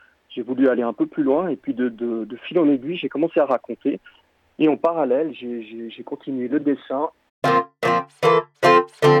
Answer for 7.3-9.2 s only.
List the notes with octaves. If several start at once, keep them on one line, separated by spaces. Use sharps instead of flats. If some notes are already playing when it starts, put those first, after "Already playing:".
A#2 F3 C4 F4
A#2 F3 C4
E3 A#3 F4 A4
F3 C4 F4 A4
D3 F3 C4